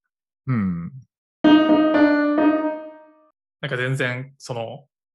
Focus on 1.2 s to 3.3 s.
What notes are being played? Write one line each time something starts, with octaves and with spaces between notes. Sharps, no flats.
D#4
D#4
D4
D#4